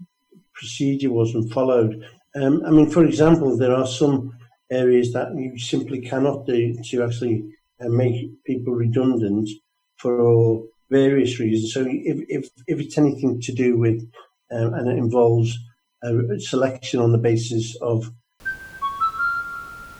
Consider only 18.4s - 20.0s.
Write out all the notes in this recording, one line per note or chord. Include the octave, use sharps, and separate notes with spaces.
G6
C#6
E6
F6